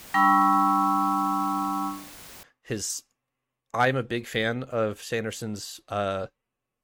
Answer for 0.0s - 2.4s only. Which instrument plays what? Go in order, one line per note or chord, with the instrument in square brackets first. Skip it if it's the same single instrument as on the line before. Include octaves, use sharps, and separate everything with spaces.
[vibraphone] G3 D4 G5 B5 C#6 E6